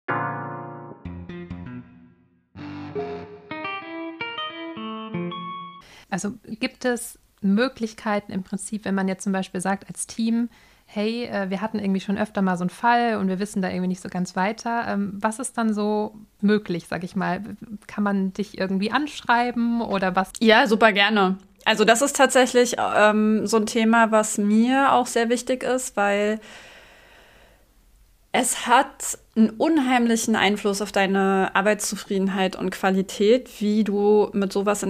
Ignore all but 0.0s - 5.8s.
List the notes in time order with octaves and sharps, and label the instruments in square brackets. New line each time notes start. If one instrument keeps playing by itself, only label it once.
[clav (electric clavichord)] A#2 D3 F3 B3 C#4 F4
[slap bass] F2
F3
F2
B2
[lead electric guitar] G2 D3
[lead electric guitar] F2 A#4 [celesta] G#4 F5
[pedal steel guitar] D#4
G4
E4
A#4
D#5
E4
A3
F3
C#6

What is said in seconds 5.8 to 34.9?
Also gibt es Möglichkeiten im Prinzip, wenn man jetzt zum Beispiel sagt als Team, hey, äh, wir hatten irgendwie schon öfter mal so einen Fall und wir wissen da irgendwie nicht so ganz weiter. Ähm, was ist dann so möglich, sag ich mal? Kann man dich irgendwie anschreiben oder was? Ja, super gerne. Also das ist tatsächlich ähm, so ein Thema, was mir auch sehr wichtig ist, weil es hat einen unheimlichen Einfluss auf deine Arbeitszufriedenheit und Qualität, wie du mit sowas in